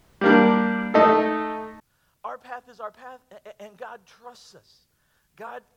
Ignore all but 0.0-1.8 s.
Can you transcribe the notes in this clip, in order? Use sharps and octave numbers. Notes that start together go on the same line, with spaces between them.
G3 A#3 D4
A3 D#4 A4 D#5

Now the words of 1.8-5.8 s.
Our path is our path, and God trusts us. God